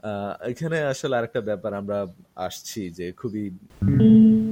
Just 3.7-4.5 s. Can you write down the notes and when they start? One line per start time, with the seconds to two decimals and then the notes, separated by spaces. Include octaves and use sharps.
3.82 G2
3.88 C#3
3.94 B2
4.00 A3